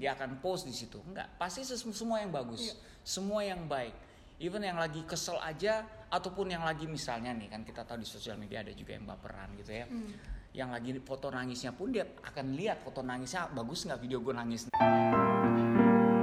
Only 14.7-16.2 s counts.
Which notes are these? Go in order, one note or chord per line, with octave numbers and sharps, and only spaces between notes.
A5
A#2 E5 G5
G3 A#3 C6 E6
A#2
G3 A#3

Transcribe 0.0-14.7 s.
dia akan post di situ. Enggak, pasti semua yang bagus, Iya. semua yang baik. Even yang lagi kesel aja, ataupun yang lagi misalnya nih kan kita tahu di sosial media ada juga yang baperan gitu ya. Hmm. Yang lagi foto nangisnya pun dia akan lihat foto nangisnya bagus nggak video gue nangis